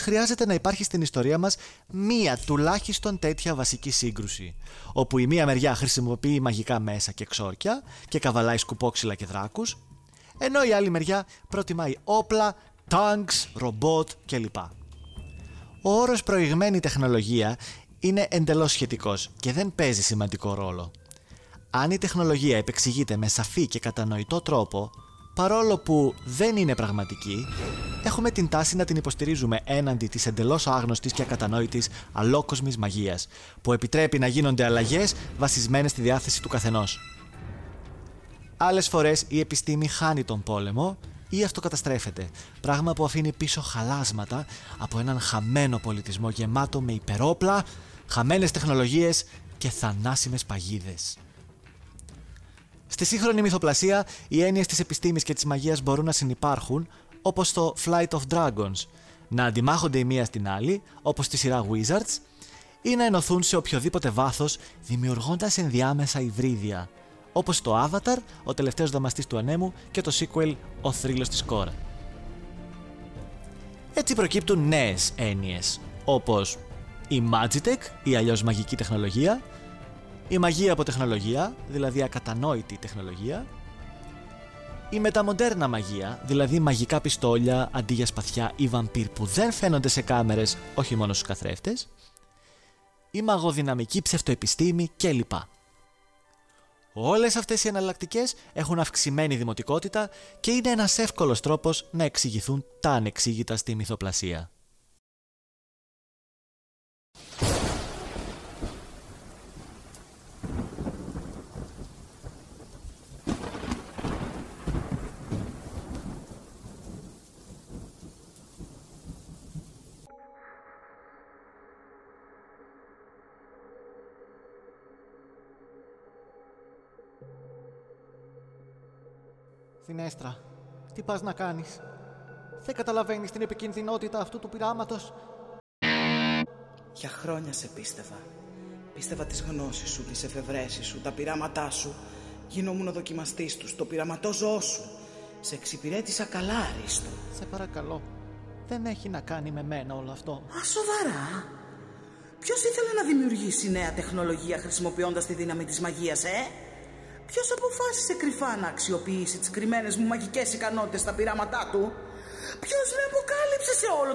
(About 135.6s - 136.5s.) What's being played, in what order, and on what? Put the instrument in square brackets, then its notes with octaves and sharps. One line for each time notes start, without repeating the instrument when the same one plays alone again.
[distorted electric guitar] D#2